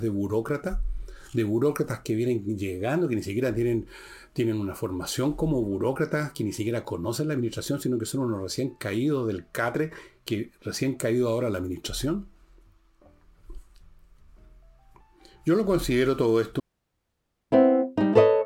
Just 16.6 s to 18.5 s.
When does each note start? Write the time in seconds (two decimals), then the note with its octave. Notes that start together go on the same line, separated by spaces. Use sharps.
17.52 B3 C4 E4
17.97 G3 D#4
18.15 A4 B4 C#5 D#5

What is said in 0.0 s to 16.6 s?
de burócrata? De burócratas que vienen llegando, que ni siquiera tienen, tienen una formación como burócratas, que ni siquiera conocen la administración, sino que son unos recién caídos del catre, que recién caído ahora la administración. Yo lo considero todo esto